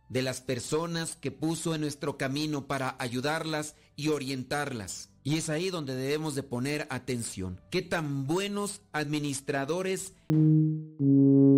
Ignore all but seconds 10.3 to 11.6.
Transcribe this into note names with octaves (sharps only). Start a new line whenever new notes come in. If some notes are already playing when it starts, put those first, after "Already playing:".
Already playing: D#3
C#3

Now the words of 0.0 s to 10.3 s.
de las personas que puso en nuestro camino para ayudarlas y orientarlas. Y es ahí donde debemos de poner atención. ¿Qué tan buenos administradores